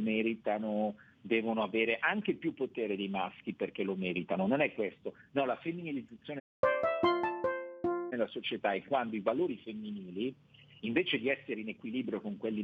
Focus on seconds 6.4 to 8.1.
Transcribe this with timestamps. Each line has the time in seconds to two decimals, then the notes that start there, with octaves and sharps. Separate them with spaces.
6.63 C5 D5
6.83 E5
7.03 F4 C6
7.23 A5
7.44 C5
7.84 F4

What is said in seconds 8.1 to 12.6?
della società è quando i valori femminili, invece di essere in equilibrio con quelli